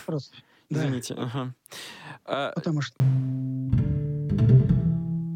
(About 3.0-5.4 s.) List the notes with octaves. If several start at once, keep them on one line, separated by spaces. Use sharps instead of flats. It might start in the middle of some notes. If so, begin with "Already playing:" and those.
Already playing: C3
C3
D3
G2
A2
C3
D3
E3